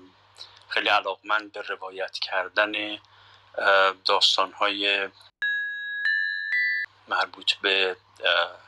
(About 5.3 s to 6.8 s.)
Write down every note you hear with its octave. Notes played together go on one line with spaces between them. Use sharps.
G#6
A6
B6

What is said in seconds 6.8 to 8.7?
مربوط به